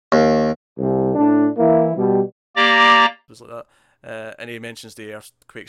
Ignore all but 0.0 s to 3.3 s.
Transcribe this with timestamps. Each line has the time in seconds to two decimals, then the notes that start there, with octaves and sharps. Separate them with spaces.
0.12 D#2
0.78 C2
1.15 A2 D4
1.58 E3 A#3 E4
1.97 B2 G3
2.56 A#3 G4 D5 A#5 D6 A#6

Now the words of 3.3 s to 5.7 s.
was like that, uh, and he mentions the earthquake